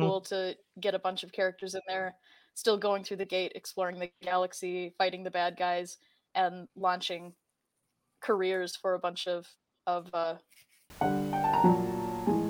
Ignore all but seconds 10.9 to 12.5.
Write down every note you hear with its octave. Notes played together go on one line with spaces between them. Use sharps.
D3 G3 F#5
G5
A5
A#5
A#2 F#3 A5
A2 E3 G#3 G#5